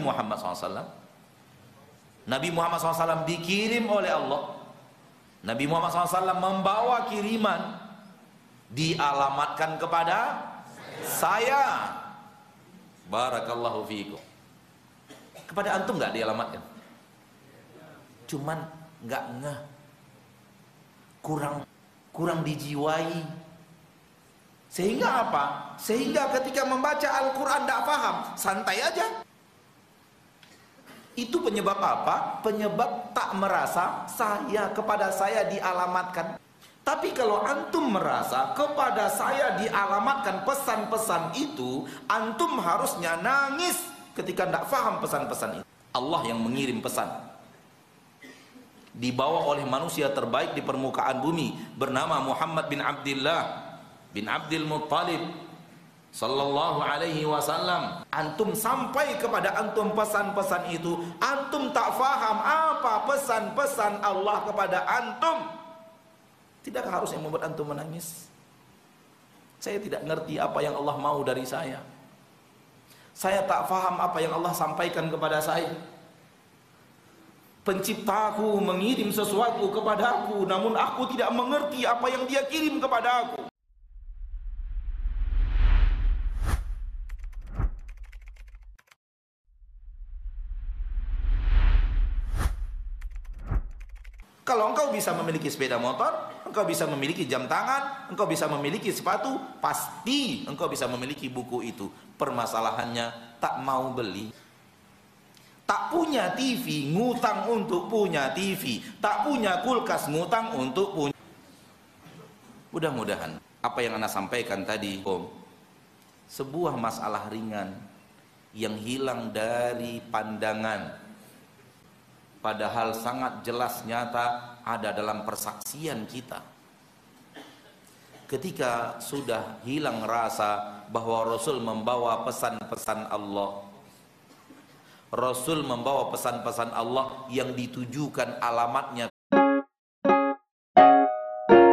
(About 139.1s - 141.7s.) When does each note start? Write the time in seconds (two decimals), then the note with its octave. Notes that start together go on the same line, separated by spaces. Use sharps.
139.32 C#4 G#4
140.05 C#4 G#4
140.77 C#4 G#4 D#5 F#5
141.49 C#4 F4 A#4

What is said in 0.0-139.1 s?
Muhammad SAW. Nabi Muhammad SAW dikirim oleh Allah. Nabi Muhammad SAW membawa kiriman dialamatkan kepada saya Barakallahu fiikum. Kepada antum nggak dialamatkan? Cuman nggak ngeh. Kurang kurang dijiwai. Sehingga apa? Sehingga ketika membaca Al-Quran tidak paham, santai aja. Itu penyebab apa? Penyebab tak merasa saya kepada saya dialamatkan. Tapi kalau antum merasa kepada saya dialamatkan pesan-pesan itu, antum harusnya nangis ketika tidak faham pesan-pesan itu. Allah yang mengirim pesan. Dibawa oleh manusia terbaik di permukaan bumi bernama Muhammad bin Abdullah bin Abdul Muttalib sallallahu alaihi wasallam antum sampai kepada antum pesan-pesan itu antum tak faham apa pesan-pesan Allah kepada antum Tidakkah harus yang membuat antum menangis? Saya tidak ngerti apa yang Allah mau dari saya. Saya tak faham apa yang Allah sampaikan kepada saya. Penciptaku mengirim sesuatu kepada aku, namun aku tidak mengerti apa yang dia kirim kepada aku. Kalau engkau bisa memiliki sepeda motor, engkau bisa memiliki jam tangan, engkau bisa memiliki sepatu, pasti engkau bisa memiliki buku itu. Permasalahannya tak mau beli. Tak punya TV, ngutang untuk punya TV. Tak punya kulkas, ngutang untuk punya. Mudah-mudahan apa yang Anda sampaikan tadi, Om, sebuah masalah ringan yang hilang dari pandangan padahal sangat jelas nyata ada dalam persaksian kita. Ketika sudah hilang rasa bahwa Rasul membawa pesan-pesan Allah Rasul membawa pesan-pesan Allah yang ditujukan alamatnya